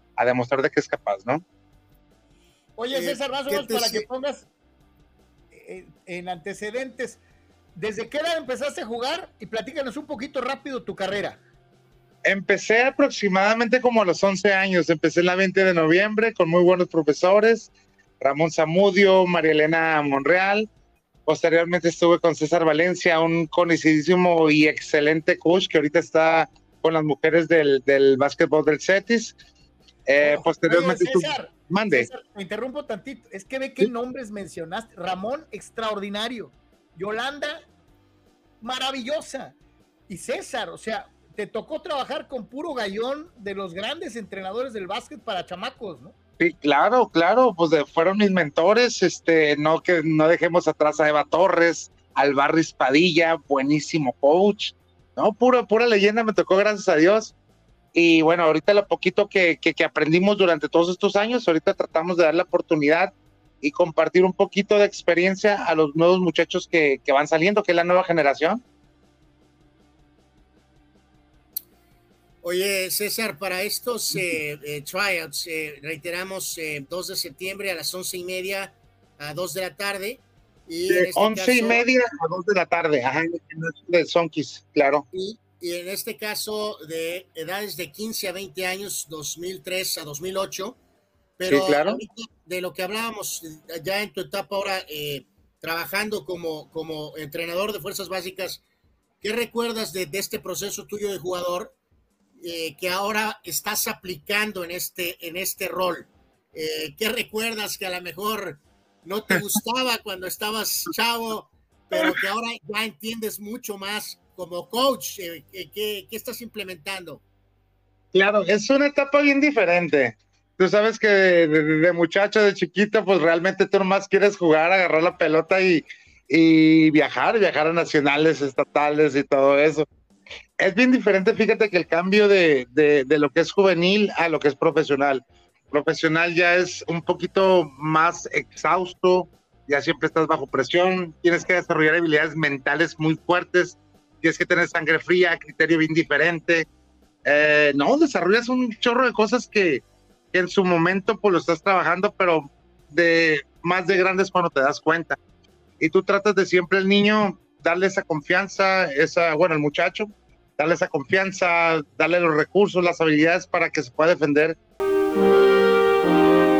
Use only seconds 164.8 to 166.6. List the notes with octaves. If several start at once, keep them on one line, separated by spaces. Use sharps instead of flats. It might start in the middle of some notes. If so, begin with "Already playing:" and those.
Already playing: D#4 G4
G3 C4 G4 A#4
F3 C4 D#4 G4